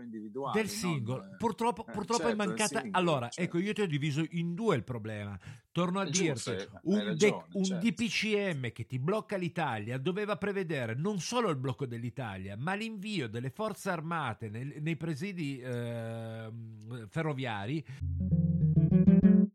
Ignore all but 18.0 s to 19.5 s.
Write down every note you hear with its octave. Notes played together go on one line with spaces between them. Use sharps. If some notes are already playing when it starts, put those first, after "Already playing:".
Already playing: F2 C#3
F#3
D#3 F3
D#3
D3 E3
E3 F#3
F3 G3
F#3 G#3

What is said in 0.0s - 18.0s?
individuale. del singolo. non, eh, Purtroppo, eh, purtroppo certo, è mancata. singolo, allora, certo. ecco, io ti ho diviso in due il problema. Torno a dirti: giusto, hai un, ragione, de- un certo. DPCM che ti blocca l'Italia doveva prevedere non solo il blocco dell'Italia, ma l'invio delle forze armate nel- nei presidi ehm, ferroviari